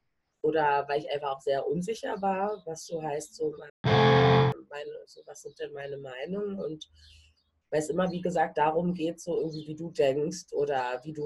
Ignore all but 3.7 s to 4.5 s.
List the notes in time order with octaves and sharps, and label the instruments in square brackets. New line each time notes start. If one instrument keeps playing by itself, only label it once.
[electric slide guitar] C3 A4 C5